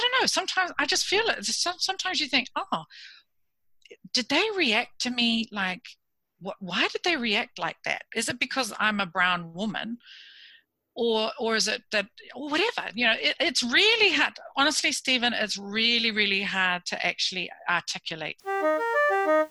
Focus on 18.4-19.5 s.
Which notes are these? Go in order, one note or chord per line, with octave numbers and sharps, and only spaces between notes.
G4
D#4
A#4
D5
G4
D#4